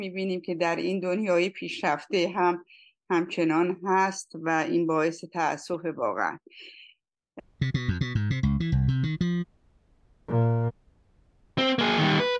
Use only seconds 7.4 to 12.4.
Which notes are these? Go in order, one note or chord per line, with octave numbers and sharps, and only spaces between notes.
C3
B2
F2
B2
G#2
C3
C#2
E3
C2
C3
D#3
F3
A#2
C4
A#3 G#4
D#3 G3
B4